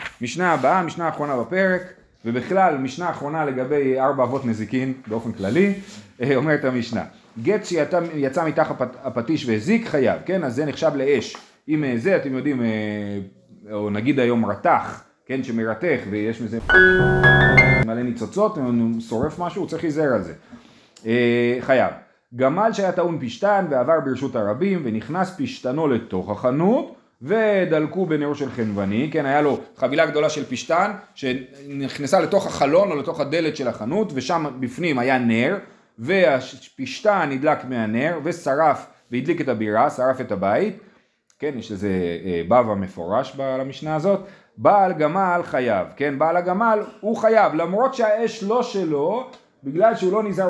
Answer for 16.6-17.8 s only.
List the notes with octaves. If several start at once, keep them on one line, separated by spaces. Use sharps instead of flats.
F#6
F#3 G#6
C#2
C#2 G#6
A6
C3
C7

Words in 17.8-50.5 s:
מלא ניצוצות, הוא שורף משהו, הוא צריך להיזהר על זה. אה, חייב. גמל שהיה טעון פשתן ועבר ברשות הרבים ונכנס פשתנו לתוך החנות ודלקו בנרו של חנווני, כן, היה לו חבילה גדולה של פשתן שנכנסה לתוך החלון או לתוך הדלת של החנות ושם בפנים היה נר והפשתן נדלק מהנר ושרף והדליק את הבירה, שרף את הבית, כן, יש לזה אה, בבא מפורש ב- למשנה הזאת, בעל גמל חייב, כן, בעל הגמל הוא חייב, למרות שהאש לא שלו, בגלל שהוא לא נזהר